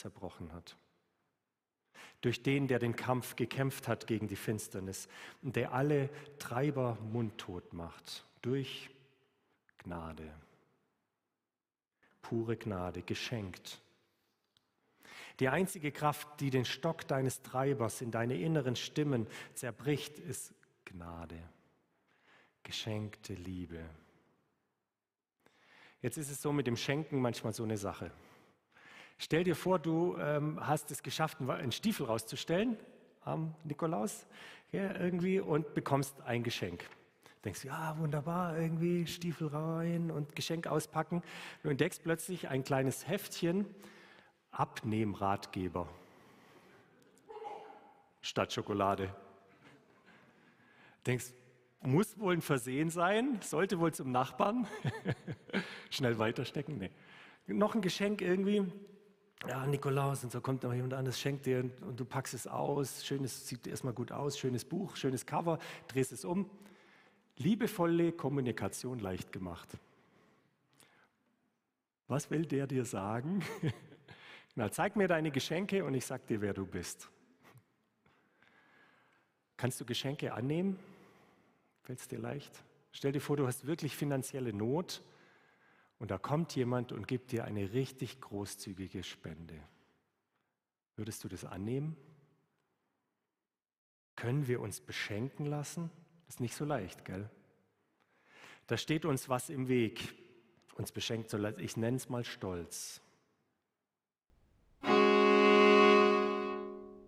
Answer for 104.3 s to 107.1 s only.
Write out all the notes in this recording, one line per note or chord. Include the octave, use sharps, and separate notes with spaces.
G#3 C#4 F#4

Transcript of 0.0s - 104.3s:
zerbrochen hat. Durch den, der den Kampf gekämpft hat gegen die Finsternis und der alle Treiber mundtot macht. Durch Gnade. Pure Gnade, geschenkt. Die einzige Kraft, die den Stock deines Treibers in deine inneren Stimmen zerbricht, ist Gnade, geschenkte Liebe. Jetzt ist es so mit dem Schenken manchmal so eine Sache. Stell dir vor, du ähm, hast es geschafft, einen Stiefel rauszustellen am Nikolaus ja, irgendwie und bekommst ein Geschenk. Denkst ja, wunderbar, irgendwie Stiefel rein und Geschenk auspacken. Du entdeckst plötzlich ein kleines Heftchen, Abnehmratgeber statt Schokolade. Denkst, muss wohl ein Versehen sein, sollte wohl zum Nachbarn. Schnell weiterstecken, nee. Noch ein Geschenk irgendwie. Ja, Nikolaus und so kommt noch jemand anderes, schenkt dir und, du packst es aus. Schönes, sieht erstmal gut aus, schönes Buch, schönes Cover, drehst es um. Liebevolle Kommunikation leicht gemacht. Was will der dir sagen? Na, zeig mir deine Geschenke und ich sag dir, wer du bist. Kannst du Geschenke annehmen? Fällt es dir leicht? Stell dir vor, du hast wirklich finanzielle Not und da kommt jemand und gibt dir eine richtig großzügige Spende. Würdest du das annehmen? Können wir uns beschenken lassen? Ist nicht so leicht, gell? Da steht uns was im Weg, uns beschenkt zu lassen. Ich nenne es mal Stolz.